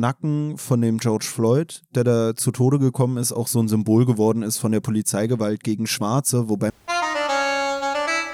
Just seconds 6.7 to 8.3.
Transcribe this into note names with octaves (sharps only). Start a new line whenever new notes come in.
F4
D#4
D4
C#4
C#4
D4
E4